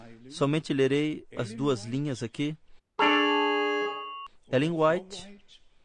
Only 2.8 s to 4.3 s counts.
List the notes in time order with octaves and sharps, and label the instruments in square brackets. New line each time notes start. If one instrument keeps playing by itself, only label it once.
[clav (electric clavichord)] D4 A4 [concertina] G#4 [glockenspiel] C#6 F7 F#7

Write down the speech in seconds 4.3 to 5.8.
Ellen White,